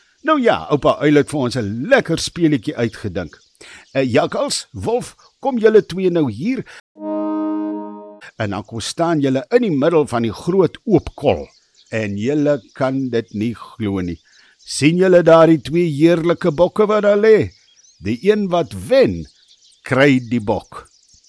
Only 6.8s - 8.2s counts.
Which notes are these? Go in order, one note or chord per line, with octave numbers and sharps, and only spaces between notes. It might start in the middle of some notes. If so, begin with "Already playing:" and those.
G#3 D#4